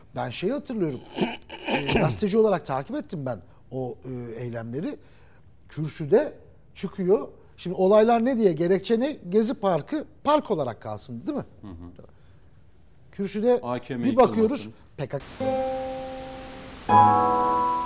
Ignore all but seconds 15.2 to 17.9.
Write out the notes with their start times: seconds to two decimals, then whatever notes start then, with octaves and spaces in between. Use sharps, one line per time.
15.40 C4
16.89 G#2 B3 E4 C#5 G#5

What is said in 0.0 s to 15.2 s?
Ben şeyi hatırlıyorum. e, gazeteci olarak takip ettim ben o e, eylemleri. Kürsüde çıkıyor. Şimdi olaylar ne diye gerekçe ne? Gezi Parkı park olarak kalsın değil mi? Kürsüde AKM bir bakıyoruz yıkılmasın.